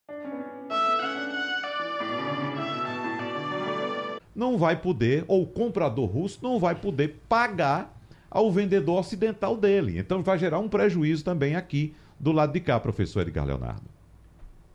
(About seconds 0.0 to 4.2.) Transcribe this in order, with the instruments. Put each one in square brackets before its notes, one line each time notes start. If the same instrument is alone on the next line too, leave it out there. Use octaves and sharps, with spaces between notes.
[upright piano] D4
C#4
B3
C#4
[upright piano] A3 [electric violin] E5
[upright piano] B3
[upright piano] C#4 [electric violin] F#5
[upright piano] D4
[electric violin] F#5
D5
[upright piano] E3
A2
B2
C#3
D3
C#3
[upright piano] A2 [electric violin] E5
[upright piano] B2
[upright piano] B2 [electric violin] A5
[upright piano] A2
[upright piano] B2 [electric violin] D5
[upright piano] D3
F#3
G3
A3
B3
G3
A3